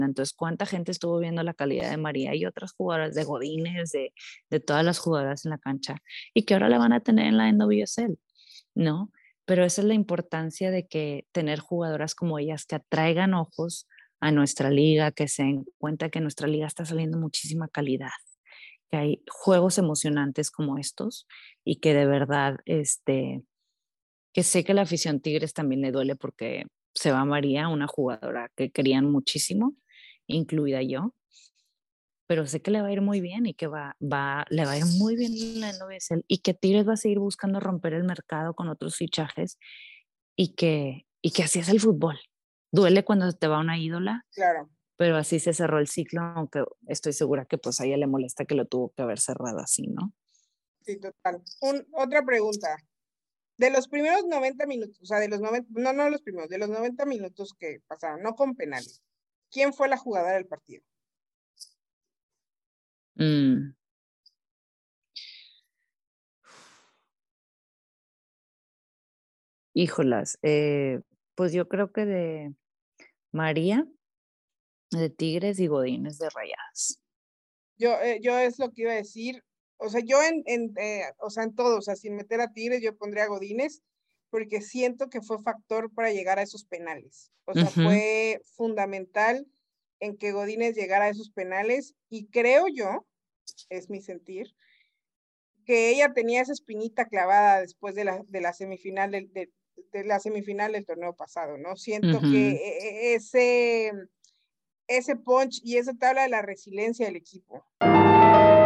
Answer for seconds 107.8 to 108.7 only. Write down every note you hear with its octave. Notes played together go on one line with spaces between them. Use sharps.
G#2 E3 G3 A#3 F5
A5
A5
E5
D#5